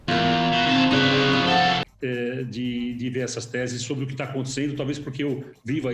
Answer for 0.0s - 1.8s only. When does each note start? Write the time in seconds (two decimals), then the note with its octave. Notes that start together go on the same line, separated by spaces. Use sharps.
0.08 E2 A#3 F4
0.52 B2
0.66 D#3 C4 A5
0.91 C#3 D4 D#4 G4 B4
1.33 F3
1.47 C2 A4 F#5